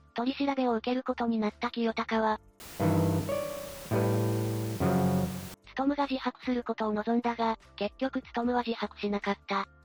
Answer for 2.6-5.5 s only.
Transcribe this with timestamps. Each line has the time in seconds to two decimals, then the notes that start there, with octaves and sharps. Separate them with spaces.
2.80 G2 D#3 E3
3.29 C#5 D5
3.91 A2 G3 B4
4.80 F#2 C#3 F3 F#3